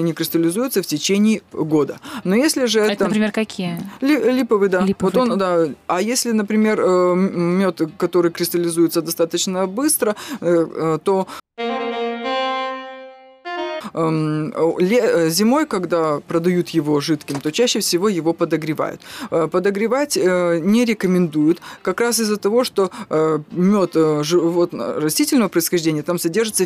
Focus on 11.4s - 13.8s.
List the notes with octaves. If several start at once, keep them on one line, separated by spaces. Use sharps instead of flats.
A#3
C4
A#3
A#3
C4
F4
D#4